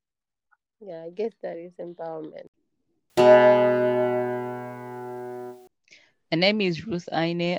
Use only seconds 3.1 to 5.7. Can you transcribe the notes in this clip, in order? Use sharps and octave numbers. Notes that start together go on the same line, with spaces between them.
B2 G#3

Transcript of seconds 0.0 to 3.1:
Yeah, I guess that is empowerment.